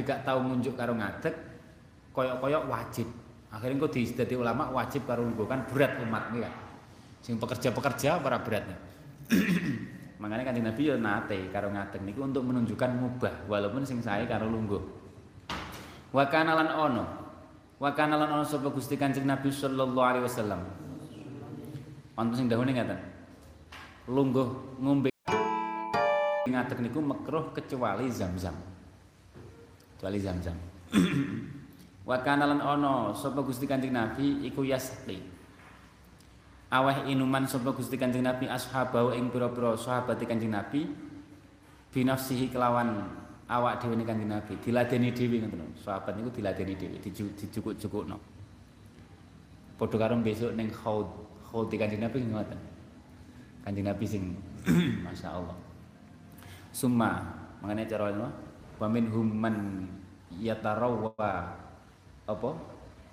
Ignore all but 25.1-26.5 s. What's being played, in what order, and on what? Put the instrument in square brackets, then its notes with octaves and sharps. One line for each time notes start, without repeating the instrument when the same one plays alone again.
[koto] F#3 A3 [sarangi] E4 [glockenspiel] A5 B5 D7
[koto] A#3 [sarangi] D5 [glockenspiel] G#5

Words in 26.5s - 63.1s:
ngadeg niku makruh kecuali zam-zam. Kecuali zam-zam. Wa kana lan ono sapa Gusti Kanjeng Nabi iku yasqi. Aweh inuman sapa Gusti Kanjeng Nabi ashabau ing pira-pira sahabat Kanjeng Nabi binafsihi kelawan awak dhewe kanjeng Nabi. Diladeni dhewe ngoten sahabat niku diladeni dhewe dijukuk-jukukno. Padha karo besok ning khaud khaud kanjeng Nabi ngoten? Kanjeng Nabi sing Masya Allah summa mengenai cara apa? Wa minhum man yatarawwa apa?